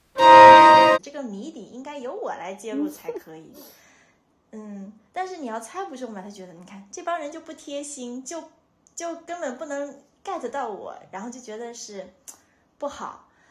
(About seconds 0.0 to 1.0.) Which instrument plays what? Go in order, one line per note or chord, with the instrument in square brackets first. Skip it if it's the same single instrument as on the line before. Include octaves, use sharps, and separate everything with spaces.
[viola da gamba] E4 D#5 [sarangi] C5 [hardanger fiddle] A#5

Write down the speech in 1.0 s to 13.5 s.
这个谜底应该由我来揭露才可以。嗯，嗯但是你要猜不中吧？他觉得你看这帮人就不贴心，就 就根本不能 get 到我，然后就觉得是 不好。